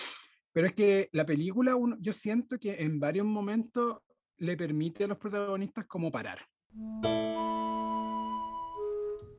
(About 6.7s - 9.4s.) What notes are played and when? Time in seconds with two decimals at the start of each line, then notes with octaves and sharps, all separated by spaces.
6.73 A3
7.03 E4 A4 D5
7.36 A3 B5
8.76 G#4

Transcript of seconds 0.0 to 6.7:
Pero es que la película, uno, yo siento que en varios momentos le permite a los protagonistas como parar.